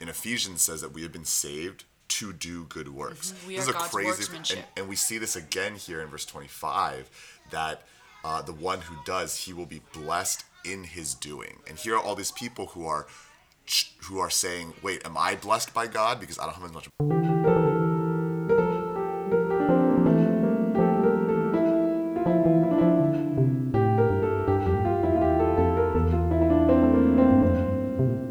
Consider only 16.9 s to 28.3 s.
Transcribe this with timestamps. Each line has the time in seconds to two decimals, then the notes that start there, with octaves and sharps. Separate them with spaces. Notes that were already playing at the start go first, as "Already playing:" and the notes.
17.00 D3
17.10 E3 G4
17.29 G4
17.44 A#4
17.47 F3 A4
17.56 E3
17.64 D3 A4
17.73 E3
18.48 G3 A#4
18.58 F3 A4
18.96 G4
19.26 G3
19.31 F3 A#4
19.50 G4
19.60 D4
19.69 F3 C4
19.88 A#3
19.98 F3
20.06 E3 A3
20.24 F3
20.42 G3 A#3
20.61 F3
20.75 G4
20.79 F3 A4
20.98 G3
21.03 A#4
21.16 F3
21.28 A4
21.35 E3
21.47 G3
21.53 F3 E4
22.16 F4
22.26 F3 E4
22.46 E3
22.63 F3 E4
22.71 D4
22.78 F3 E4
23.00 D3
23.38 C3
23.74 A2 G4
23.98 A#4
24.10 G2
24.22 A4
24.48 G2 G4
24.66 F2 G4
24.75 A2
24.84 G2 F4
25.03 F2 E4
25.16 F4
25.21 E2 G4
25.39 A4
25.57 F2 A4
25.77 A#4
25.95 E2 A4
26.13 F4
26.31 E4
26.41 E4
26.50 D4
26.69 C4
26.82 A3
26.94 A#3
27.18 C4
27.31 G2
27.42 F2 C4
27.67 G2
27.99 C3
28.08 A#2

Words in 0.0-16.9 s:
In Ephesians says that we have been saved to do good works. Mm-hmm. This is a God's crazy and, and we see this again here in verse 25 that uh, the one who does, he will be blessed in his doing. And here are all these people who are who are saying, "Wait, am I blessed by God because I don't have as much